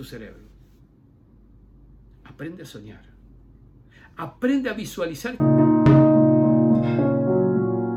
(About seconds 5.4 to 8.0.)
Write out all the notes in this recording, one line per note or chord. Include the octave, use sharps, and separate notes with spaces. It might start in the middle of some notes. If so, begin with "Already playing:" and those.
Already playing: A#2 C#3 D#4
D#4
C#3 D#4
A#2
A#2
A#2
C#4
F#3
A#2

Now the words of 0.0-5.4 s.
cerebro. Aprende a soñar. Aprende a visualizar